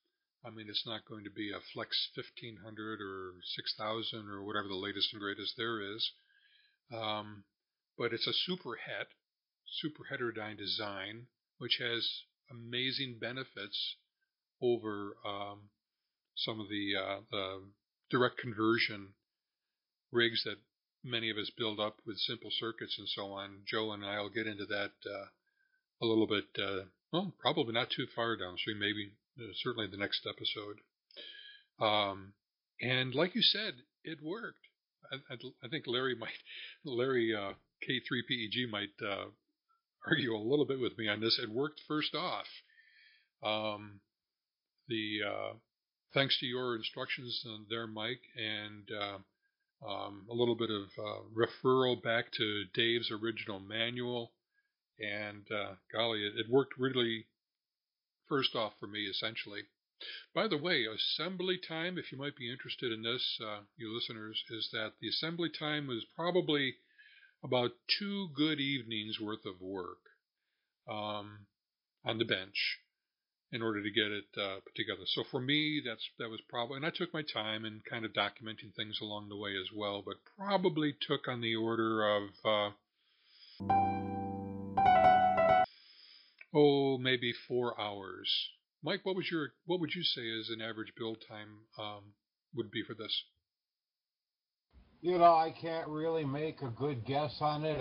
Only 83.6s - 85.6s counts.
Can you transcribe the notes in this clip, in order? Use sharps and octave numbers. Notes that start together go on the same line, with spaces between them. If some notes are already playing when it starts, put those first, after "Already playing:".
Already playing: A1 G2
G5
G5
F#5
E5
F#5
E5
F#5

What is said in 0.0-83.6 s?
I mean, it's not going to be a Flex 1500 or 6000 or whatever the latest and greatest there is. Um, but it's a super het, super heterodyne design, which has amazing benefits over um, some of the, uh, the direct conversion rigs that many of us build up with simple circuits and so on. Joe and I will get into that uh, a little bit. Uh, well, probably not too far downstream. Maybe uh, certainly the next episode. Um, and like you said, it worked. I, I, I think Larry might, Larry uh, K3PEG might uh, argue a little bit with me on this. It worked first off. Um, the uh, thanks to your instructions there, Mike, and uh, um, a little bit of uh, referral back to Dave's original manual, and uh, golly, it, it, worked really first off for me essentially. By the way, assembly time, if you might be interested in this, uh, you listeners, is that the assembly time was probably about two good evenings worth of work um, on the bench in order to get it uh, put together. So for me, that's that was probably, and I took my time and kind of documenting things along the way as well, but probably took on the order of uh,